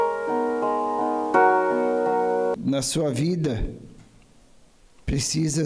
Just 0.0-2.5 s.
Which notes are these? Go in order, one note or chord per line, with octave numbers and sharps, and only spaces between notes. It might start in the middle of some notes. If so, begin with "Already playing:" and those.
Already playing: G#3 A#4 C#5
B3 D#4
G#3
B3 D#4
F#3 F#4 A#4
B3 D#4
F#3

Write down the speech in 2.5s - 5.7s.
na sua vida, precisa